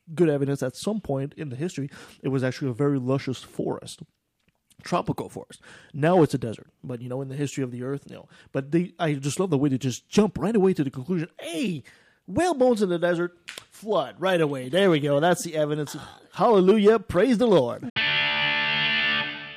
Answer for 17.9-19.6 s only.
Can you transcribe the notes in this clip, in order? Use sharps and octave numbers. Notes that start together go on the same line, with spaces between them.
A3 D4